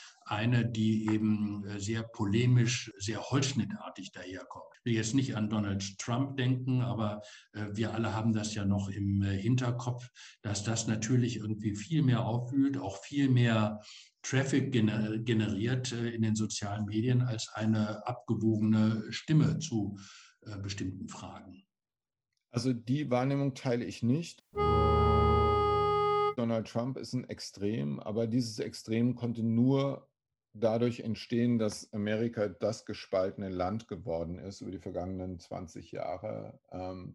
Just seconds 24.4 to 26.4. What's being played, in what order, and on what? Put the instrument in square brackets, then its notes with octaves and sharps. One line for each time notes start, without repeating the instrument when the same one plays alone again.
[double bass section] D#2 A2 [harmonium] G#4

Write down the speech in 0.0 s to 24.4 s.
eine, die eben äh, sehr polemisch, sehr holzschnittartig daherkommt. Ich will jetzt nicht an Donald Trump denken, aber äh, wir alle haben das ja noch im äh, Hinterkopf, dass das natürlich irgendwie viel mehr aufwühlt, auch viel mehr Traffic generiert in den sozialen Medien als eine abgewogene Stimme zu bestimmten Fragen. Also die Wahrnehmung teile ich nicht.